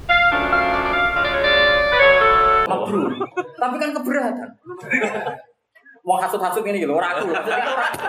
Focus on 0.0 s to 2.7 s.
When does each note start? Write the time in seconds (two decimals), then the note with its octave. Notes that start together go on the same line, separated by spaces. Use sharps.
0.09 F5
0.31 F#2 F3 A3 D4
0.52 F5
0.72 D5
0.85 D5
0.93 F5
1.14 D2 C#3 G#3 D4 F4 F5
1.24 D5
1.33 C#5
1.43 D5
1.91 B4
1.99 D3 F#3 A3 C#5
2.20 A4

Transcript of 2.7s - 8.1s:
mabrur. Tapi kan keberatan. Wong hasut-hasut ini gitu, ora aku.